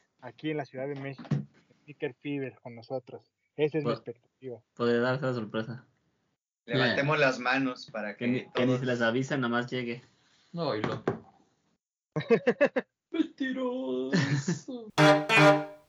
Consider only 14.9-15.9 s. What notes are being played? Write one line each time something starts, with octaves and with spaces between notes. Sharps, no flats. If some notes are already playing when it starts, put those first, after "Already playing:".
D3 G3
A3
D3 G3